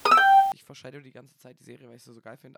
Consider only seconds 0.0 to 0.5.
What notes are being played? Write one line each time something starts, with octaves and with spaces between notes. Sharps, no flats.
D#6
E6
G5